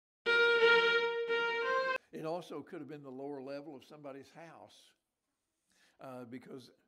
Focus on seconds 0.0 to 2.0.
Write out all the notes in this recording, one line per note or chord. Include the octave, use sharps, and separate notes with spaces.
A#4
A#4
A#4
C5